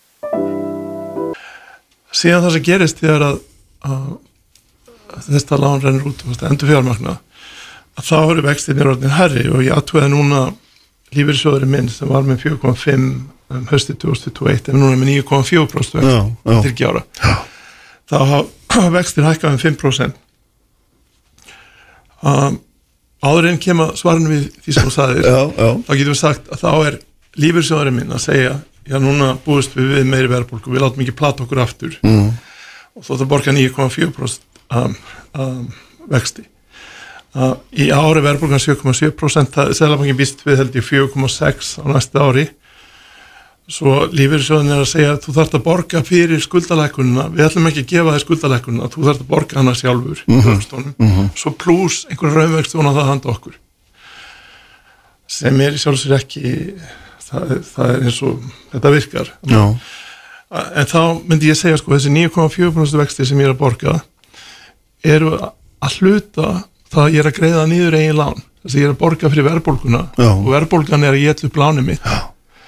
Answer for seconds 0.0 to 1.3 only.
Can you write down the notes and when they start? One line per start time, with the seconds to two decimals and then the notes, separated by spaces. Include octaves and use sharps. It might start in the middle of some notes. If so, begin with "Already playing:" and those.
0.23 D5
0.33 G2 E3 G3 B4 E5
1.16 E3 G3 B4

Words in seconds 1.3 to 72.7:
síðan það sem gerist þegar að, að þetta lán rennur út og endur fjármagna að þá eru vextinir orðin herri og ég aðtúiði núna lífyrsjóðurinn minn sem var með 4,5 um, höstið 2021 en núna er með 9,4% Já, já. til ekki ára. Þá hafa vextir hækkað um 5% um, áður en kemur svarinu við því sem þú sagðir já, já, þá getum við sagt að þá er lífyrsjóðurinn minn að segja já núna búist við við meiri verðbólku við látum ekki plata okkur aftur. Mm. og þó það borga 9,4% um, um, vexti. Uh, í ári verðbólkan 7,7% það er selabangin býst við held ég 4,6 á næsta ári. Svo lífyrsjóðin er að segja að þú þarft að borga fyrir skuldalækununa við ætlum ekki að gefa þér skuldalækununa þú þarft að borga hana sjálfur mm -hmm. svo pluss einhverja raunvegst og það handa okkur. Sem er í sjálfsveir ekki það, það er eins og þetta virkar. Já, en þá myndi ég segja sko þessi 9,4% vexti sem ég er að borga eru að hluta það að ég er að greiða nýður eigin lán. Þess að ég er að borga fyrir verðbólguna Já. og verðbólgan er að ég ætla upp lánið mitt.